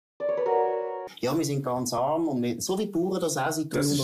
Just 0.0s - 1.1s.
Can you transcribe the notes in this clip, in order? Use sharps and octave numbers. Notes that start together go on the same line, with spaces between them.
D5
C#5
B4
F#4 A#4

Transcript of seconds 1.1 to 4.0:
Ja, wir sind ganz arm und wir, so wie Bauern das auch seit Das ist